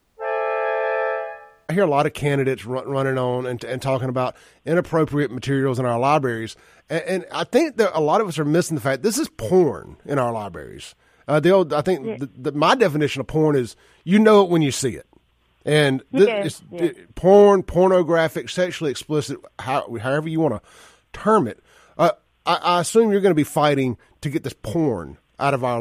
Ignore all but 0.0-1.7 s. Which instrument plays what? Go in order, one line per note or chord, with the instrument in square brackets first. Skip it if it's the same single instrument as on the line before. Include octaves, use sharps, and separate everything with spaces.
[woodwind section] A4 C5 D5 E5 G#5